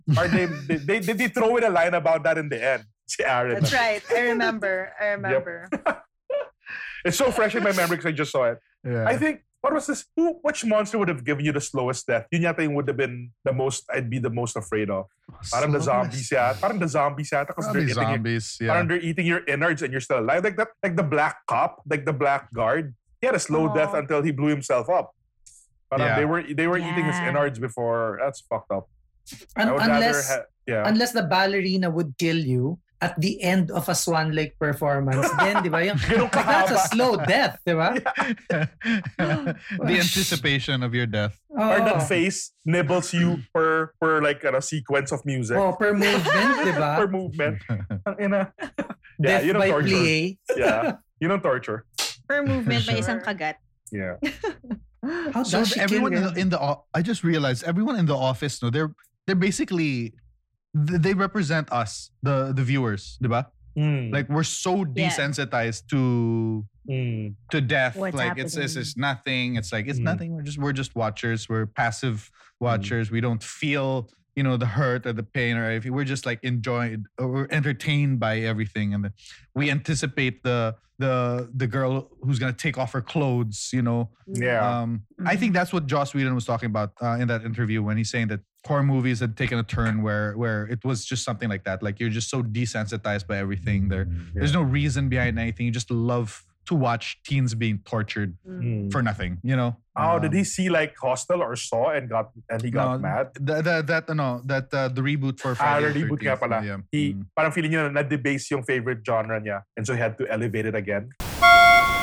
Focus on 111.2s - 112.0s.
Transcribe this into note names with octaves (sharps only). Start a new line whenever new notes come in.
F5 C#6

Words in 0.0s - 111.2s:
Or they, they, they, did they throw in a line about that in the end? Si Aaron. That's right. I remember. I remember. It's so fresh in my memory because I just saw it. Yeah. I think what was this? Who? Which monster would have given you the slowest death? Yun yata yung would have been the most. I'd be the most afraid of. Parang the zombies yata. Parang the zombies yata because they're Probably eating. Your, zombies. Yeah. Parang they're eating your innards and you're still alive. Like that. Like the black cop. Like the black guard. He had a slow Oh. death until he blew himself up. Parang Yeah. they were they were eating his innards before. That's fucked up. Un- I would unless rather. Ha- yeah. unless the ballerina would kill you at the end of a Swan Lake performance. Then, di ba? Yung, that's a slow death, di ba? the anticipation of your death. or Oh. that face nibbles you per per like a sequence of music. Oh, per movement, di ba? per movement. Ang ina. yeah, Death you know by torture. plie. Yeah. You know torture. Per movement, may Sure. isang kagat. Yeah. How So does everyone in the, in the o- I just realized everyone in the office, no, they're they're basically th- they represent us, the the viewers, diba? Mm. Like we're so Yeah. desensitized to Mm. to death. What's like it's, it's it's nothing. It's like it's Mm. nothing. We're just we're just watchers. We're passive watchers. We don't feel you know the hurt or the pain or if We're just like enjoyed or entertained by everything, and we anticipate the the the girl who's gonna take off her clothes. You know, Yeah. um, I think that's what Joss Whedon was talking about uh, in that interview when he's saying that horror movies had taken a turn where where it was just something like that. Like you're just so desensitized by everything. There, there's no reason behind anything. You just love to watch teens being tortured Mm. for nothing. You know? Oh, did Um, he see like Hostel or Saw and got and he got no, mad? That that, that no that uh, the reboot for Ah, Friday. the the reboot nga 13th, pala. Yeah. He Mm. parang feeling niya na na-debase yung favorite genre niya and so he had to elevate it again.